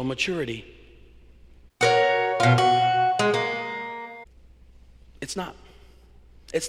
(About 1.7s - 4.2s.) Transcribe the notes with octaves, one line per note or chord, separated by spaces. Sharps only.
F#4 A#4 C#5
B2 F4
F#4
G#3
A#3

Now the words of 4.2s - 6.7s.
It's not. It's